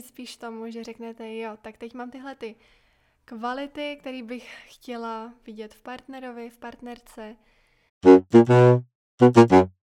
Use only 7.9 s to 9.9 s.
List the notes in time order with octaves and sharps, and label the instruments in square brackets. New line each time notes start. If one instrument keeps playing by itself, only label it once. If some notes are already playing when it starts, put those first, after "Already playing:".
[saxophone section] F#2
A#2
B2
B2
A#2
F#2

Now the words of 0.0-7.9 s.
spíš tomu, že řeknete, jo, tak teď mám tyhle ty kvality, které bych chtěla vidět v partnerovi, v partnerce